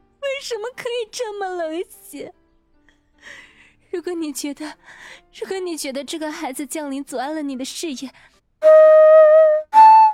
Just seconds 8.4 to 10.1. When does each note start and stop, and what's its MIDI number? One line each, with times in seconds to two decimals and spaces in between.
8.63 9.55 75
9.74 10.06 81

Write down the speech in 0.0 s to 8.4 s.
为什么可以这么冷血？如果你觉得，如果你觉得这个孩子降临阻碍了你的事业，